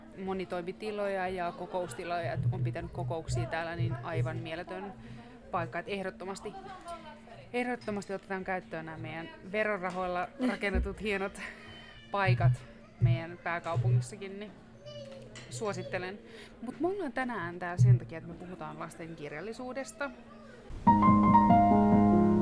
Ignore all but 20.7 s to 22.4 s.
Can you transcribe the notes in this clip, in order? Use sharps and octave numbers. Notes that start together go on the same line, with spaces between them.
G#2 A#5
C6
G#2
G#2 C6
A#5
G#2 F5
G#3
G#2
F3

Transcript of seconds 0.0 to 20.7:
monitoimitiloja ja kokoustiloja, että on pitänyt kokouksia täällä, niin aivan mieletön paikka. Että ehdottomasti, ehdottomasti otetaan käyttöön nämä meidän verorahoilla rakennetut hienot paikat meidän pääkaupungissakin, niin suosittelen. Mutta me ollaan tänään täällä sen takia, että me puhutaan lasten kirjallisuudesta.